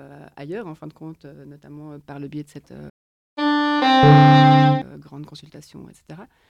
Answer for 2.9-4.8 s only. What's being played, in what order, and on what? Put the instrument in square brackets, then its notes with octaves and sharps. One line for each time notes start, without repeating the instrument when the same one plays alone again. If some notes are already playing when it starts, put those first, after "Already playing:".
[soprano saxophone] D4
C4
[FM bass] D3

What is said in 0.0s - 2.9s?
ailleurs, en fin de compte, notamment par le biais de cette